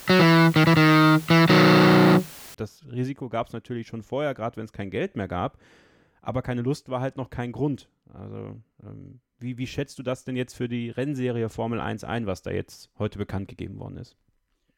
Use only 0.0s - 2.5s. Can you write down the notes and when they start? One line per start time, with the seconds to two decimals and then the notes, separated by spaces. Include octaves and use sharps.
0.10 F#3
0.20 E3
0.56 D#3
0.67 E3
0.77 D#3
1.30 E3
1.49 D#3 F#3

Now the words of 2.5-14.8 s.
Das Risiko gab es natürlich schon vorher, gerade wenn es kein Geld mehr gab. Aber keine Lust war halt noch kein Grund. Also, ähm, wie, wie schätzt du das denn jetzt für die Rennserie Formel 1 ein, was da jetzt heute bekannt gegeben worden ist?